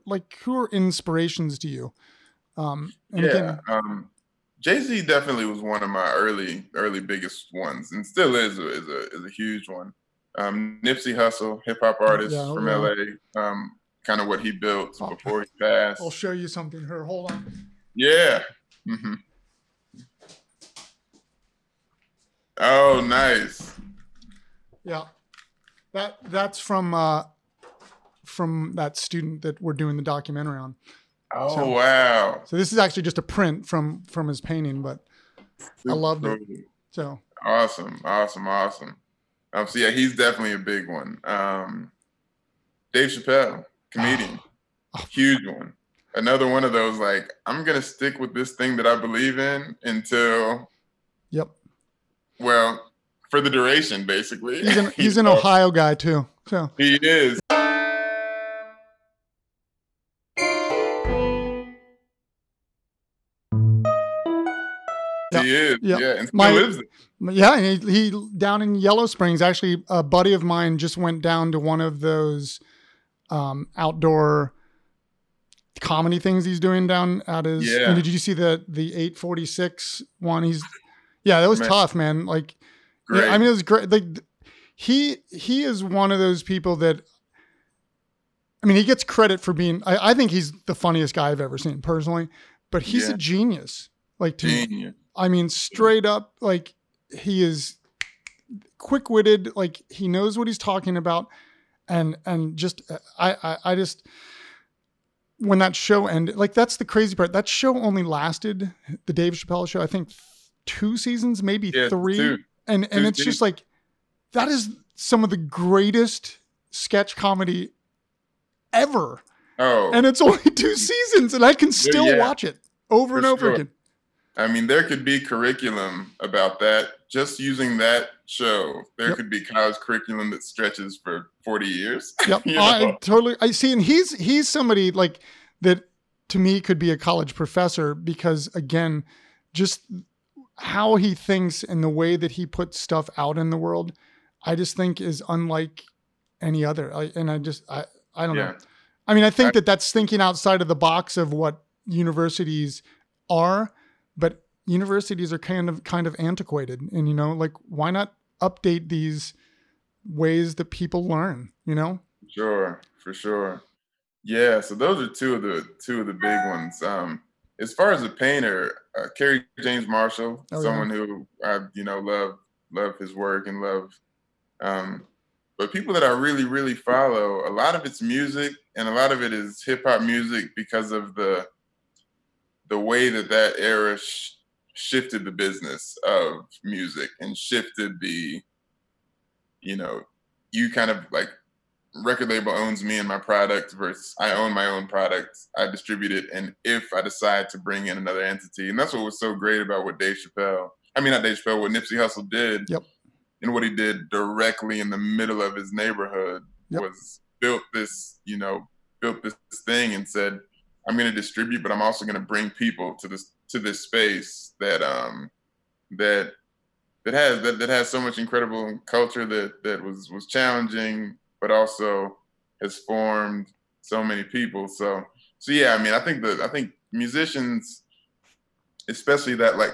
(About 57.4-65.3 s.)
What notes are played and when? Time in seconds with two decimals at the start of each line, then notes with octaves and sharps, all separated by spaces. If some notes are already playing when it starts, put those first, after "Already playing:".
57.50 A3 D4 D#4
60.37 D#4 F4 F#4 C#5 C7 D7
60.70 G4 A4 B4
61.05 G1 F3 B3 B6
63.52 A2
63.85 D#5
64.26 E4
64.46 F#5
64.88 E5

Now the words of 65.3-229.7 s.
Yeah, he is, yeah. yeah, and My- lives it. yeah, and he, he down in Yellow Springs. Actually, a buddy of mine just went down to one of those um, outdoor comedy things he's doing down at his. Yeah. And did you see the the eight forty six one? He's yeah, that was Man. tough, man. Like Great. Yeah, I mean, it was great. Like he he is one of those people that. I mean, he gets credit for being. I, I think he's the funniest guy I've ever seen personally, but he's Yeah. a genius. Like to. I mean, straight up, like he is quick witted. Like he knows what he's talking about, and and just I, I I just when that show ended, like that's the crazy part. That show only lasted the Dave Chappelle show. I think two seasons, maybe Yeah, three, two. and and Two it's just like that is some of the greatest sketch comedy ever, Oh, and it's only two seasons, and I can still yeah. watch it over and over sure. again. I mean, there could be curriculum about that. Just using that show, there Yep. could be college curriculum that stretches for 40 years. Yep, You I totally. I see, and he's he's somebody like that to me could be a college professor because again, just how he thinks and the way that he puts stuff out in the world, I just think is unlike any other. I, and I just I I don't Yeah. know. I mean, I think I- that that's thinking outside of the box of what universities are, but universities are kind of kind of antiquated, and you know, like why not update these ways that people learn? You know. Sure, for sure. Yeah, so those are two of the two of the big ones. Um, as far as a painter, uh, Kerry James Marshall, Oh, yeah. someone who I you know love love his work and love. Um, but people that I really really follow, a lot of it's music and a lot of it is hip hop music because of the the way that that era sh- shifted the business of music and shifted the you know you kind of like record label owns me and my product versus I own my own product. I distribute it, and if I decide to bring in another entity, and that's what was so great about what Dave Chappelle, I mean not Dave Chappelle, what Nipsey Hussle did, Yep. and what he did directly in the middle of his neighborhood Yep. was built this, you know, built this thing and said, I'm going to distribute, but I'm also going to bring people to this to this space that um that that has that, that has so much incredible culture that that was was challenging, but also has formed so many people. So so yeah, I mean, I think that I think musicians, especially that like